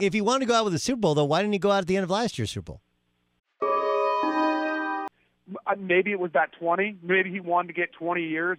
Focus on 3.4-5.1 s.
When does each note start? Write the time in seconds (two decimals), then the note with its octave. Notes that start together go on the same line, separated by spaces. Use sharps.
3.62 G#4 C#5 D#5 B5
4.23 D#4 G4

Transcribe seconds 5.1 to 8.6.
Uh, maybe it was that 20. Maybe he wanted to get 20 years.